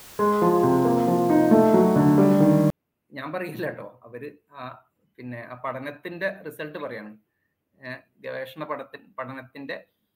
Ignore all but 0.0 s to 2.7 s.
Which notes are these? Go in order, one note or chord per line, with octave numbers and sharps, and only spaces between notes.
G#3
F3
C3
A#3
F3
D#4
A3
F#3
D3
G3
D#3